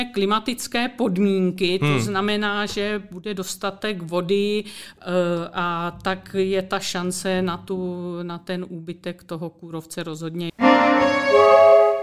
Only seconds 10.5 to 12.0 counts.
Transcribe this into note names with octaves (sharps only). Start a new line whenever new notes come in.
A#3 C4 D4
C#5
G#4 E5